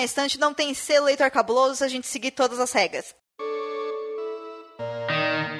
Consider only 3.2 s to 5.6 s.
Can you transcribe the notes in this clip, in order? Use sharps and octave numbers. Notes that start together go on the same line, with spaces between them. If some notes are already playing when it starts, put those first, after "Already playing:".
D4 A4 C#5
E4
A#2 A#3 D5
D#3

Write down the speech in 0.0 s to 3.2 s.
Estante, não tem selo leitor cabuloso se a gente seguir todas as regras.